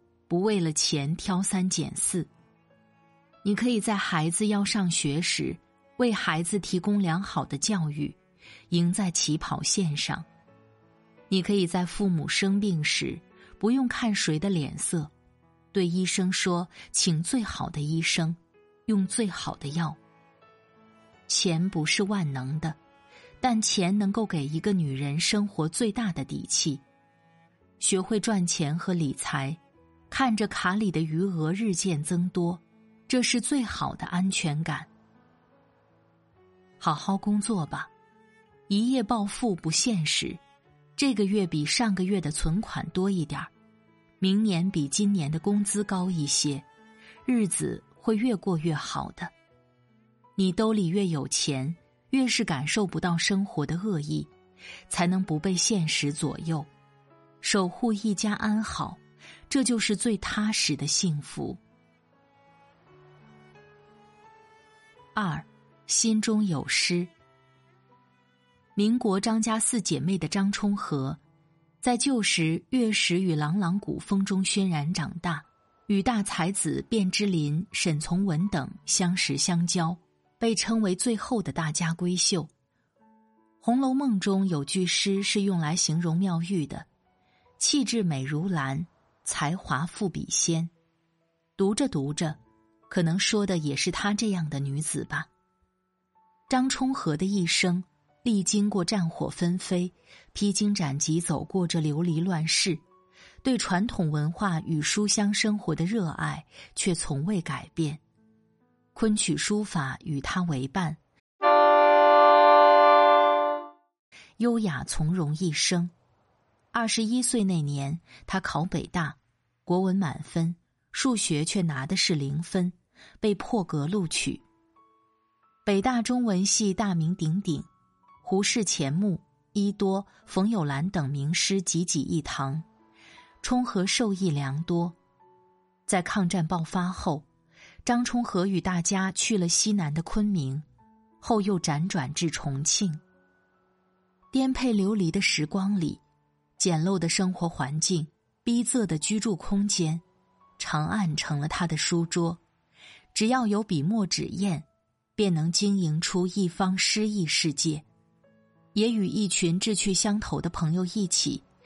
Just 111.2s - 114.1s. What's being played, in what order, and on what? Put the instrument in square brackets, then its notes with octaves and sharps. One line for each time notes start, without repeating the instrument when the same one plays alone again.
[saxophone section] D4 F4 G4 D5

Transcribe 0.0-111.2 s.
不为了钱挑三拣四。你可以在孩子要上学时，为孩子提供良好的教育，赢在起跑线上。你可以在父母生病时，不用看谁的脸色，对医生说：“请最好的医生，用最好的药。”钱不是万能的。但钱能够给一个女人生活最大的底气。学会赚钱和理财，看着卡里的余额日渐增多，这是最好的安全感。好好工作吧，一夜暴富不现实。这个月比上个月的存款多一点儿，明年比今年的工资高一些，日子会越过越好的。你兜里越有钱，越是感受不到生活的恶意，才能不被现实左右，守护一家安好，这就是最踏实的幸福。二，心中有诗。民国张家四姐妹的张充和，在旧时乐史与朗朗古风中渲染长大，与大才子卞之琳、沈从文等相识相交，被称为最后的大家闺秀。《红楼梦》中有句诗是用来形容妙玉的：“气质美如兰，才华富比仙。”读着读着，可能说的也是她这样的女子吧。张充和的一生。历经过战火纷飞，披荆斩棘走过这流离乱世，对传统文化与书香生活的热爱却从未改变。昆曲书法与他为伴，